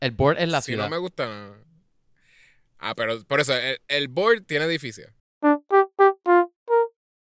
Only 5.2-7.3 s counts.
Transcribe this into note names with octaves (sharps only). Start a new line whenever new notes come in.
D4
G4
G4
F4
A#4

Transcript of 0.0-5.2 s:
El board es la si ciudad. no me gusta, no. Ah, pero por eso, el, el board tiene edificio.